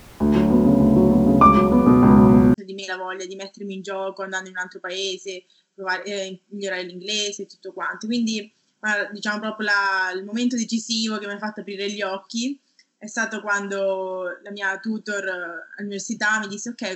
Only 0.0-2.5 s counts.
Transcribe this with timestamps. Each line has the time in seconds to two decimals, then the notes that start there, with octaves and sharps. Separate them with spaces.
0.20 D2
0.35 F#3
0.50 B3
0.65 C#3
0.80 D2
0.96 F#3
1.11 B3
1.26 C#3
1.41 C#2 D6
1.57 F#3
1.72 B3
1.86 B2
2.02 C#2
2.18 F#3
2.33 B3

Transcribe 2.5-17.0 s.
di me la voglia di mettermi in gioco andando in un altro paese, provare, eh, migliorare l'inglese e tutto quanto. Quindi, diciamo proprio la, il momento decisivo che mi ha fatto aprire gli occhi è stato quando la mia tutor all'università mi disse ok